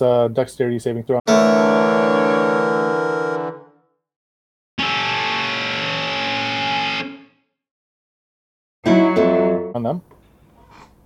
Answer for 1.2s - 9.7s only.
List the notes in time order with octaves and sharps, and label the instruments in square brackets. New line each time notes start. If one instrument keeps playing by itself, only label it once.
[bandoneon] D3 E3 [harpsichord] A3 [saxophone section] D4 C#5 [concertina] A#4
[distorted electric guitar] C#4 A4
[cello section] F#3 [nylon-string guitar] D#4 E4
[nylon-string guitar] F2 A4 E5